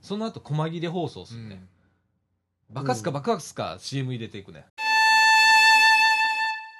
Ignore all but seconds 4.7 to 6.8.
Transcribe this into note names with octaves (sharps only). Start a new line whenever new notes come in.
A5